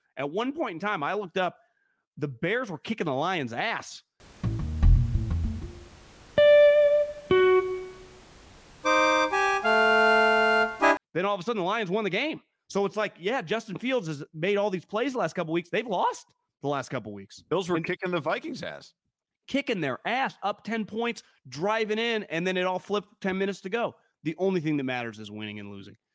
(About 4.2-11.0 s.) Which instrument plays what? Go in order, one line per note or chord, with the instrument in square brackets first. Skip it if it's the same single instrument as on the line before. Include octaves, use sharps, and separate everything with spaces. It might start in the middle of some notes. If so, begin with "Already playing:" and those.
[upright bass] A1
D#2
E1
A#2
A2
E2
A3
F4
[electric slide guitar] D5
F#4
[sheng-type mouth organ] D#4 C5 D6
G4 G#5
A3 F5
D4 E4 G4 D#5 G#5